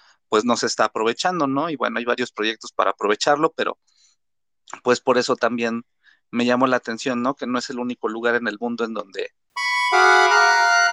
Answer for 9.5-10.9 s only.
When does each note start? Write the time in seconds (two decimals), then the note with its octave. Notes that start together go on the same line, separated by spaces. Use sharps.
9.57 B5 C#6
9.92 F#4 G#4 F5 F#5 B5 D6
10.31 F5 A#5 F#6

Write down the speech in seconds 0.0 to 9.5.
pues no se está aprovechando, ¿no? Y bueno, hay varios proyectos para aprovecharlo, pero pues por eso también me llamó la atención, ¿no? Que no es el único lugar en el mundo en donde